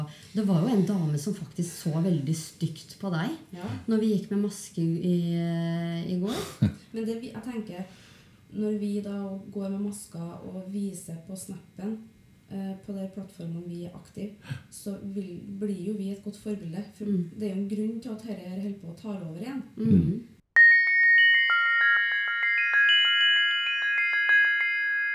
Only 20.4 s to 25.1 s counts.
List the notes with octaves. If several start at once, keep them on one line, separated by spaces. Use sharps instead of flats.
A#6
C#7
C#7
C#7
F#7
C7
F6
C7
G#6
F6
G#6
F6
C7
D#7
G#6
F#7
F6
F#7
C7
F#7
D#7
G#6
C7
G#6
G#6
G#6
C7